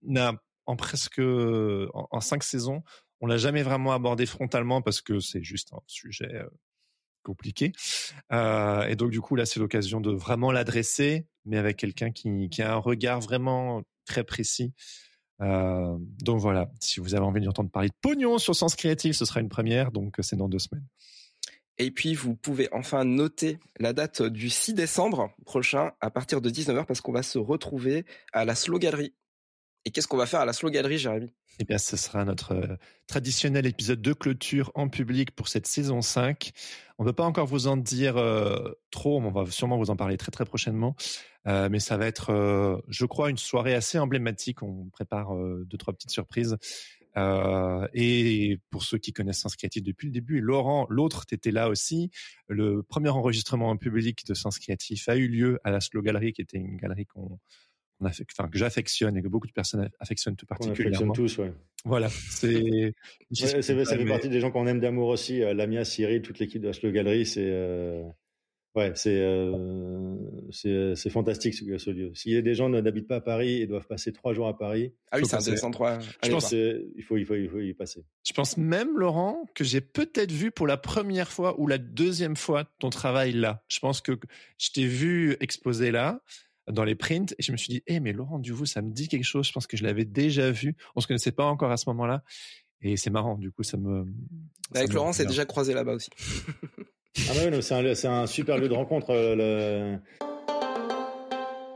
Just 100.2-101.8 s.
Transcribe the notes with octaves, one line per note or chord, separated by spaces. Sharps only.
D4
D4
C4
A#3
C4
C4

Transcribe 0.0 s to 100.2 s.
a en presque en, cinq saisons, on l'a jamais vraiment abordé frontalement parce que c'est juste un sujet compliqué. Euh, et donc du coup là, c'est l'occasion de vraiment l'adresser, mais avec quelqu'un qui qui a un regard vraiment très précis euh, donc voilà, si vous avez envie d'entendre parler de pognon sur Sens Créatif, ce sera une première, donc c'est dans deux semaines. Et puis vous pouvez enfin noter la date du 6 décembre prochain à partir de 19h parce qu'on va se retrouver à la Slow Gallery et qu'est-ce qu'on va faire à la Slow Gallery, Jérémy? Eh bien, ce sera notre euh, traditionnel épisode de clôture en public pour cette saison 5. On ne peut pas encore vous en dire euh, trop, on va sûrement vous en parler très très prochainement. Euh, mais ça va être, je crois, une soirée assez emblématique. On prépare deux trois petites surprises. et pour ceux qui connaissent Sens Créatif depuis le début, Laurent, l'autre, t'étais là aussi. Le premier enregistrement en public de Sens Créatif a eu lieu à la Slow Gallery, qui était une galerie qu'on enfin que j'affectionne et que beaucoup de personnes affectionnent tout particulièrement. On tous, ouais. Voilà, c'est. ça fait partie des gens qu'on aime d'amour aussi. Euh, Lamia, Cyril, toute l'équipe de la Galerie, c'est. Euh, ouais, c'est euh, c'est c'est fantastique ce, ce lieu. S'il y a des gens n'habitent pas à Paris et doivent passer trois jours à Paris, ah oui, c'est intéressant trois. Je pense il faut il faut il faut y passer. Je pense même Laurent que j'ai peut-être vu pour la première fois ou la deuxième fois ton travail là. Je pense que je t'ai vu exposer là dans les prints et je me suis dit, eh mais Laurent Duvaux, ça me dit quelque chose. Je pense que je l'avais déjà vu. On se connaissait pas encore à ce moment-là et c'est marrant. Du coup, ça me. Avec Laurent, c'est déjà croisé là-bas aussi. ah bah oui, c'est un, c'est un super lieu de rencontre, euh,